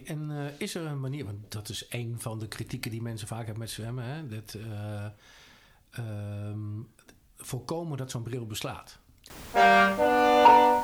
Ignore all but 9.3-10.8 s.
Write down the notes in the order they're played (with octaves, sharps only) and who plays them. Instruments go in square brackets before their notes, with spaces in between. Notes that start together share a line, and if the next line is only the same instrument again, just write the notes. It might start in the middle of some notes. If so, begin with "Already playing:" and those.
[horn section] G3 A#3
B3 D4
[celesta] A#5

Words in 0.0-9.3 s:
en eh, is er een manier, want dat is een van de kritieken die mensen vaak hebben met zwemmen. Hè? Dat, eh, ehm, voorkomen dat zo'n bril beslaat.